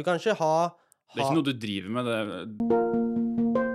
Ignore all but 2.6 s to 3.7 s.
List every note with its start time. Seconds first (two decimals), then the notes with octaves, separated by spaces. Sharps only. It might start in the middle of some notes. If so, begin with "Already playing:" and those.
Already playing: A#3
2.70 F4 A#4
2.94 A#3
3.16 A#3
3.38 A#3
3.55 C5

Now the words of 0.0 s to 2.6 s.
du kan ikke ha, ha Det er ikke noe du driver med, det er,